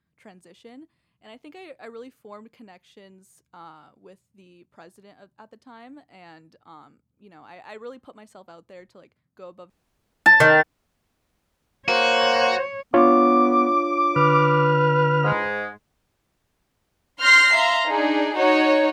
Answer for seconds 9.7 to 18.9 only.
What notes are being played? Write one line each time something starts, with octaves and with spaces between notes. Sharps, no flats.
A5
D#3
A#3 F#4 C5 C#5
B3 D4 F4 C#5 D6
D3 B4 F6
G#2 G#3
C6 F6 G6 A#6 C7
E5 F5 A#5 C6
D4 D#4 G#4
D#4 F#4 C#5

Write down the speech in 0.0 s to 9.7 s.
transition. And I think I, I really formed connections uh, with the president of, at the time. And, um, you know, I, I really put myself out there to like go above